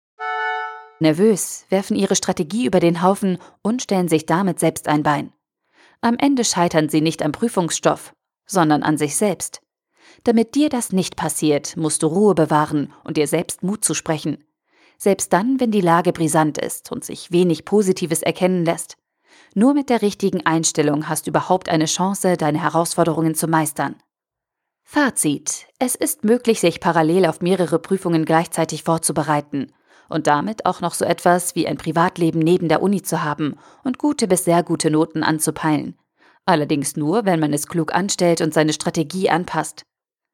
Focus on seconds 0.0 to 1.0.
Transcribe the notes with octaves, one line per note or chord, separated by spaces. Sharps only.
A4 F#5
F#5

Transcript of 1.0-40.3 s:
nervös, werfen ihre Strategie über den Haufen und stellen sich damit selbst ein Bein. Am Ende scheitern sie nicht am Prüfungsstoff, sondern an sich selbst. Damit dir das nicht passiert, musst du Ruhe bewahren und dir selbst Mut zusprechen. Selbst dann, wenn die Lage brisant ist und sich wenig Positives erkennen lässt. Nur mit der richtigen Einstellung hast du überhaupt eine Chance, deine Herausforderungen zu meistern. Fazit. Es ist möglich, sich parallel auf mehrere Prüfungen gleichzeitig vorzubereiten und damit auch noch so etwas wie ein Privatleben neben der Uni zu haben und gute bis sehr gute Noten anzupeilen. Allerdings nur, wenn man es klug anstellt und seine Strategie anpasst.